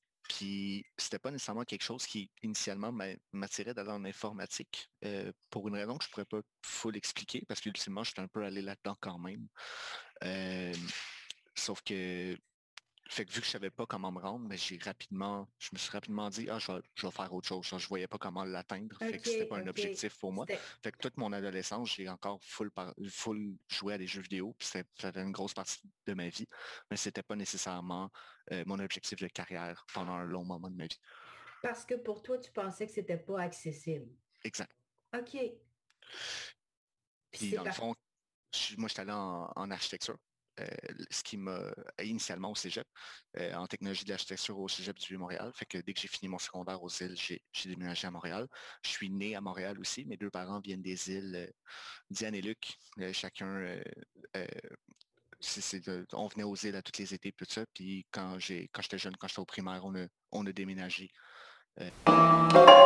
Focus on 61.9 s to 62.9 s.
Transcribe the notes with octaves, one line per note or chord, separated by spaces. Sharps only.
E3 A#3 E4
F#4 C5 F5
C#5 F5 G5 C6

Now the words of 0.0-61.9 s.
puis c'était pas nécessairement quelque chose qui initialement m'attirait d'aller en informatique euh, pour une raison que je pourrais pas full expliquer parce qu'ultimement je suis un peu allé là-dedans quand même. sauf que fait que vu que je savais pas comment me rendre, mais j'ai rapidement, je me suis rapidement dit, ah, je vais, faire autre chose. Je je voyais pas comment l'atteindre. fait que c'était pas un objectif pour moi. Fait que toute mon adolescence, j'ai encore full, full joué à des jeux vidéo. Puis ça fait une grosse partie de ma vie. Mais c'était pas nécessairement euh, mon objectif de carrière pendant un long moment de ma vie. Parce que pour toi, tu pensais que c'était pas accessible. Exact. OK. Puis dans le fond, moi, j'étais allé en architecture. Euh, ce qui m'a initialement au Cégep, euh, en technologie de l'architecture au Cégep du Vieux-Montréal. Fait que dès que j'ai fini mon secondaire aux îles, j'ai déménagé à Montréal. Je suis né à Montréal aussi. Mes deux parents viennent des îles euh, Diane et Luc. chacun on venait aux îles à tous les étés, tout ça. Puis quand j'ai quand j'étais jeune, quand j'étais au primaire, on a, on a déménagé